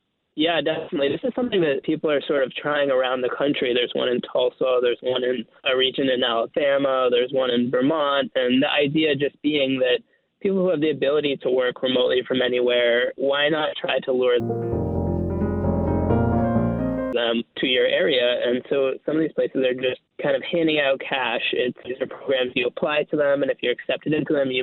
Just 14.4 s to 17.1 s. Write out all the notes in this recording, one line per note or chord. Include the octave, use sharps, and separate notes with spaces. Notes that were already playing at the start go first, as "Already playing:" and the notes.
Already playing: A#2 F3 G3 G#3
A#3
F3
F1 D#3
F1
F3
F1
G3
F1 G#3
F1 C#4
F1 D#4
A#2 A#4
A#2
C#5
C5
A#1
C4 D#5
C5